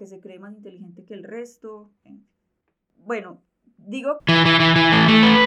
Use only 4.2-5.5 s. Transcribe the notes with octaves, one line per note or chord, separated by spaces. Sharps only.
E3
E3
E3
E3
A3
A3
B4